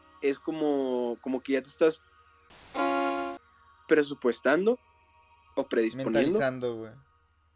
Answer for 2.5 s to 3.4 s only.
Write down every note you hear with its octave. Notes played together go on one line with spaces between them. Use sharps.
C#4 F4